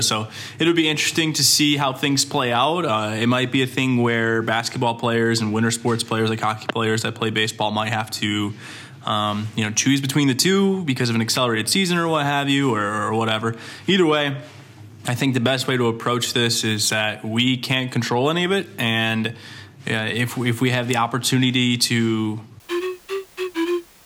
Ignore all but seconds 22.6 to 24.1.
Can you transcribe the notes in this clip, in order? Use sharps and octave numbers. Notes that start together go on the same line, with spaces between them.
F4
F#4
G4
F#4
E4
F4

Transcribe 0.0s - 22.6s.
So it'll be interesting to see how things play out. Uh, it might be a thing where basketball players and winter sports players, like hockey players that play baseball, might have to. Um, you know, choose between the two because of an accelerated season or what have you, or, or whatever. Either way, I think the best way to approach this is that we can't control any of it, and uh, if if we have the opportunity to